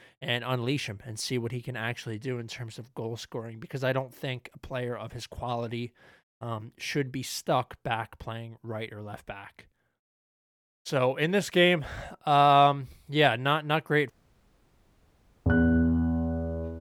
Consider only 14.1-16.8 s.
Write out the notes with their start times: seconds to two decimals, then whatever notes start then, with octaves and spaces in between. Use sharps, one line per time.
15.46 E2 F#6